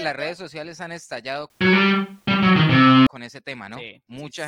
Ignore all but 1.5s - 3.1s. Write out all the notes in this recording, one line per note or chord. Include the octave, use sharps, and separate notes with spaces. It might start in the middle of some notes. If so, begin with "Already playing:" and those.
F#3
G3
G3
F#3
D#3
C3